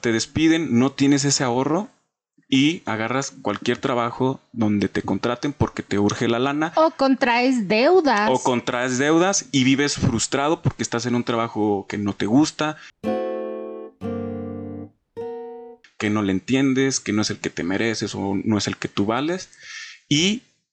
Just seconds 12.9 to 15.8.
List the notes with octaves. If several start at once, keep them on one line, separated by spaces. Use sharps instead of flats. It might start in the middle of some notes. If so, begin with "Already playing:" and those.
A3 C4 E4 F#4
G2 D3 A#3 C4
B3 A#4